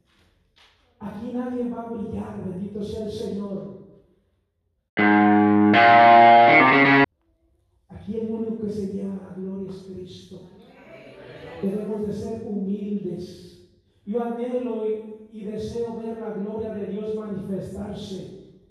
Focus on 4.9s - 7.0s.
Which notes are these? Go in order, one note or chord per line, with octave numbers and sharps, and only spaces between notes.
G#2
A#2
D#3
C3
C#3
C#3